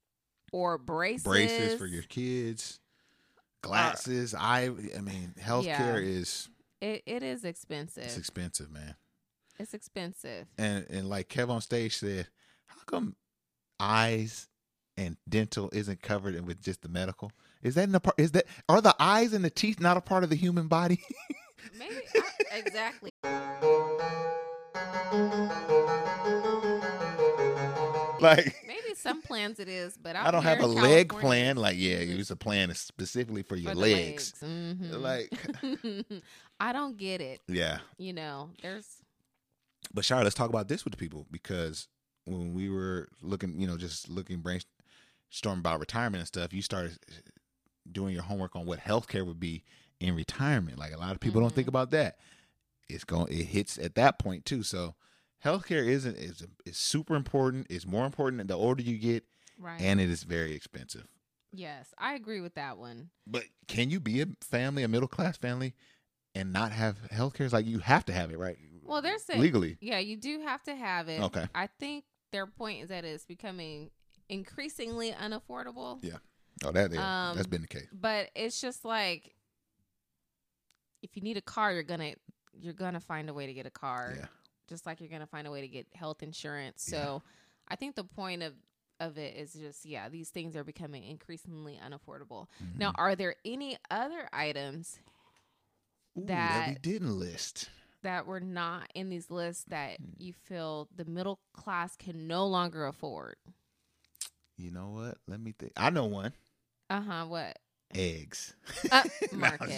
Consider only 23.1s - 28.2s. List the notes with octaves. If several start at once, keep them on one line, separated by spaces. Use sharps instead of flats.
C#3
D#3
E3
F#3
F#3
G#3
G#3
E3
D#3
E3
F#3
G#3
A3
G#3
F#3
E3
D#3
C#3
C#3
D#3
D#3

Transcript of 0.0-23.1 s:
or braces, braces for your kids, glasses. I, I mean, healthcare Yeah. is It, it is expensive. it's expensive, man. It's expensive. And and like Kev on stage said, how come eyes and dental isn't covered with just the medical? Is that in the part? Is that are the eyes and the teeth not a part of the human body? Maybe I, exactly.